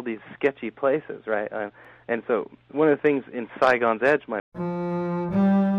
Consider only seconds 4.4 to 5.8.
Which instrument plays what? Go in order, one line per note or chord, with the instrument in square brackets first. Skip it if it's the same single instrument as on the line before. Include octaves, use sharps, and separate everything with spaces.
[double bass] F3
G3